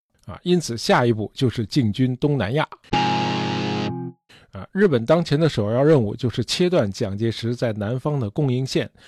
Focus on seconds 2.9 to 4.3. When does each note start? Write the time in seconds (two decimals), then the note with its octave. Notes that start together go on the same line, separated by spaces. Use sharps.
2.93 G#2 C3 F3 A#4 G#5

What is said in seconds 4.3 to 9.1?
啊，日本当前的首要任务就是切断蒋介石在南方的供应线，